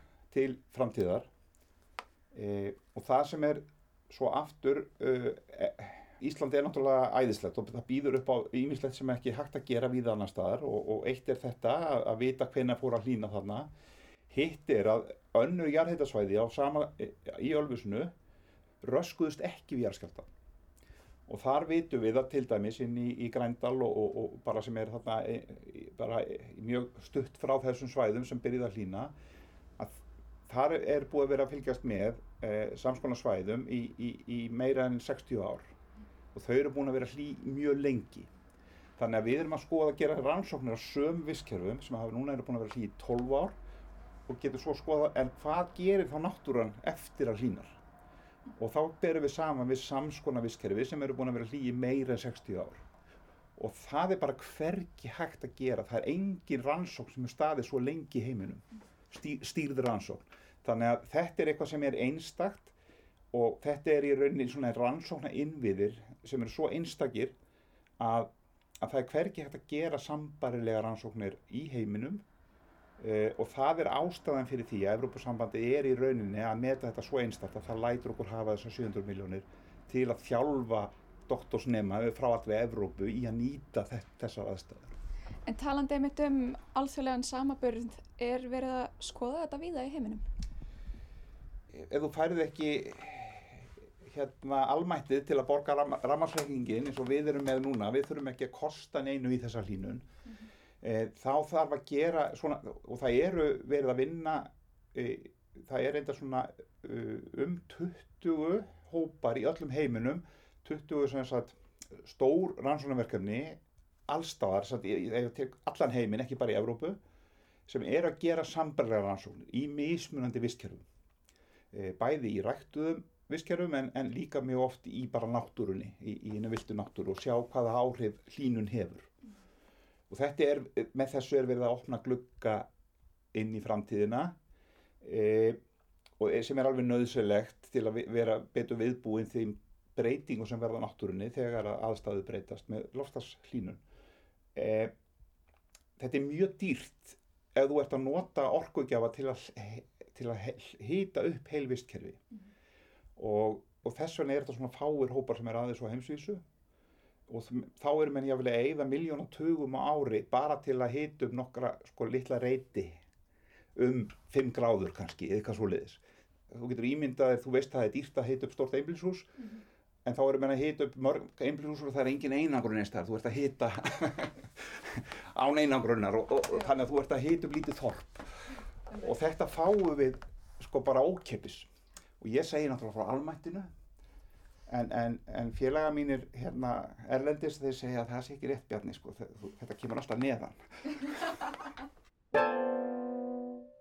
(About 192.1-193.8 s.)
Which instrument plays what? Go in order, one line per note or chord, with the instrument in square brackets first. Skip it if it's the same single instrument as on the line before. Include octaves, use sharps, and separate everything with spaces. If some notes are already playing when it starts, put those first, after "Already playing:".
[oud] F3 C4 [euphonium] B3 [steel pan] A4 G#5 A5 [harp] C5 D5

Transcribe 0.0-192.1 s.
til framtíðar og það sem er svo aftur Íslandi er náttúrulega æðislegt og það býður upp á ímislegt sem ekki hægt að gera við annar staðar og, og eitt er þetta að, að vita hvenna fór að hlýna þarna. Hitt er að önnur jarðheitasvæði á sama, í Ölfusnu röskuðust ekki við jarðskjálta og þar vitum við að til dæmis inn í, í Grændal og, og, og bara sem er þarna e, bara mjög stutt frá þessum svæðum sem byrjið að hlýna að þar er búið að vera að fylgjast með e, samskona svæðum í, í, í meira enn 60 ár og þau eru búin að vera hlý mjög lengi. Þannig að við erum að skoða að gera rannsóknir á söm visskerfum sem hafa núna eru búin að vera hlý í 12 ár og getur svo skoða en hvað gerir þá náttúran eftir að hlýnar. Og þá berum við saman við samskona visskerfi sem eru búin að vera hlý í meira en 60 ár. Og það er bara hverki hægt að gera. Það er engin rannsókn sem er staðið svo lengi í heiminum. Stýrður rannsókn. Þannig að þetta er eitthvað sem er einstakt og þetta er í rauninni svona rannsókna innviðir sem eru svo einstakir að, að það er hverki hægt að gera sambarilega rannsóknir í heiminum uh, og það er ástæðan fyrir því að Evrópusambandi er í rauninni að meta þetta svo einstakta að það lætur okkur hafa þessar 700 miljónir til að þjálfa doktorsnema frá allveg Evrópu í að nýta þessar aðstæður. En talandi einmitt um alþjóðlegan samabörð er verið að skoða þetta víða í heiminum? Ef þú færið ekki hérna, almættið til að borga ram, ramarsreikningin eins og við erum með núna, við þurfum ekki að kosta neinu í þessa hlínun mm -hmm. e, þá þarf að gera svona, og það eru verið að vinna e, það er enda svona e, um 20 hópar í öllum heiminum 20 sem sagt stór rannsónaverkefni allstaðar, allan heimin, ekki bara í Evrópu sem er að gera sambarlega rannsóknir í mismunandi vistkerfum e, bæði í ræktuðum visskerfum en, en líka mjög oft í bara náttúrunni, í, í einu viltu náttúru og sjá hvaða áhrif hlínun hefur. Og þetta er, með þessu er verið að opna glugga inn í framtíðina e, og sem er alveg nöðsilegt til að vera betur viðbúin þeim breytingu sem verða náttúrunni þegar aðstæðu breytast með lofstafshlínun. E, þetta er mjög dýrt ef þú ert að nota orkugjafa til að, til að hýta upp heilvistkerfi. Mm og, og þess vegna er þetta svona fáir hópar sem er aðeins á heimsvísu. Og þá erum við jáfnvel að eigða miljónum tugum á ári bara til að hita um nokkra sko litla reyti um 5 gráður kannski eða eitthvað svo leiðis þú getur ímyndaðir, þú veist að það er dýrt að hita upp stort einbilshús en þá erum við að hita upp mörg einbilshús og það er engin einangrun eins þar, þú ert að hita án einangrunnar og, og, og þannig að þú ert að hita upp lítið þorp. Og þetta fáum við sko bara ókeppis og ég segi náttúrulega frá almættinu en, en, en félaga mínir hérna erlendis þeir segja að það sé ekki rétt bjarni sko, þetta kemur alltaf neðan